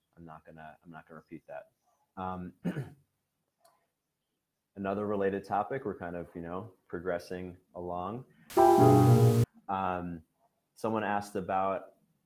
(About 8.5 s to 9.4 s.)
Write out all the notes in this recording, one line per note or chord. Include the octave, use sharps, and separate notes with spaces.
F4 G4 E5 G5 G#5 B5
G2 B2 G#4
A#2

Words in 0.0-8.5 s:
I'm not gonna I'm not gonna repeat that. Um, another related topic, we're kind of you know progressing along.